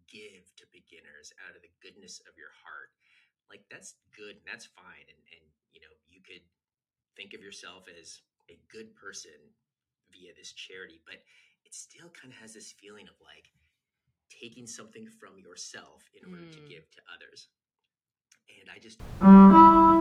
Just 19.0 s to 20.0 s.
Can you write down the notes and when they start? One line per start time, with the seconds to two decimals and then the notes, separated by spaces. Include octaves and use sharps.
19.22 G3
19.52 E4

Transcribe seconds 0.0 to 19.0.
give to beginners out of the goodness of your heart, like that's good and that's fine. And and you know, you could think of yourself as a good person via this charity, but it still kind of has this feeling of like taking something from yourself in order to Mm. give to others. And I just